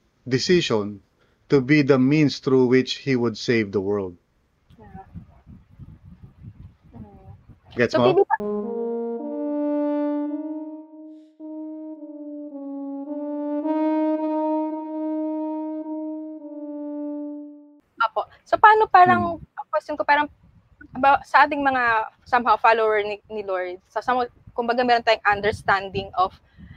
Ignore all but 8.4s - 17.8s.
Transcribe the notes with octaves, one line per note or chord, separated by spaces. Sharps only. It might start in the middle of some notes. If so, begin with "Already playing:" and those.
Already playing: G#3
A#3
D4
D#4
D#4
D4
C#4
D4
D#4
D#4
D#4
D#4
D4